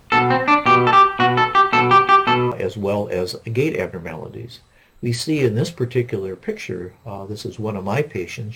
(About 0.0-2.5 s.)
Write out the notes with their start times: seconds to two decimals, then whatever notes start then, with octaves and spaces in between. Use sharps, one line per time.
0.12 B2 A4
0.30 C4
0.48 D4
0.66 B2 G4
0.87 A4
0.93 G4
1.19 B2 F#4
1.37 A4
1.55 G4
1.73 B2 A4
1.91 G4
2.09 G4
2.27 B2 A4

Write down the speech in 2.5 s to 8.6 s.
as well as gait abnormalities. We see in this particular picture, uh, this is one of my patients.